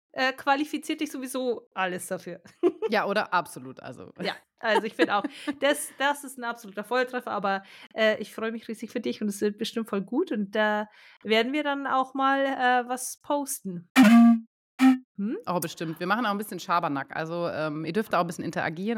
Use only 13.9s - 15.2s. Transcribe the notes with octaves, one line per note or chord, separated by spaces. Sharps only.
C4
G#3
A#3
C4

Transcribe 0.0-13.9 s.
äh, qualifiziert dich sowieso alles dafür. Ja, oder absolut. Also, Ja, also ich finde auch, das, das ist ein absoluter Volltreffer, aber äh, ich freue mich riesig für dich und es wird bestimmt voll gut und da werden wir dann auch mal äh, was posten.